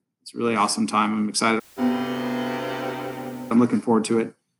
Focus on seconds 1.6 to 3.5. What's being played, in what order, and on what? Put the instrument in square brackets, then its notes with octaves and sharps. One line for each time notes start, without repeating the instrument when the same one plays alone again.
[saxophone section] D2 G2 C3 [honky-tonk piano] B3